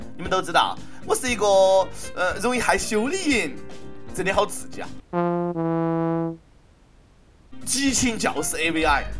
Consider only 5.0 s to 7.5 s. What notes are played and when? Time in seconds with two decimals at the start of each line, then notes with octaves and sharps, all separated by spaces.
5.13 F3
5.55 E3